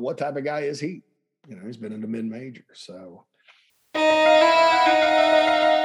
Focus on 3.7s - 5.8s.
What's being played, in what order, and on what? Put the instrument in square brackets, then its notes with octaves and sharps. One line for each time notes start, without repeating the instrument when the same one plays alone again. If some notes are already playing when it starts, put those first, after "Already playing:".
[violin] D#4 [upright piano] D#5
[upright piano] D#5
F5
[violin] E4 [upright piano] E5
[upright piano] E5
F#5
[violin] D#4 [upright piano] F#5
[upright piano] F5
E5
D#5
F5
F5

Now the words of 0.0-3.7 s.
What type of guy is he? You know, he's been in the mid major, so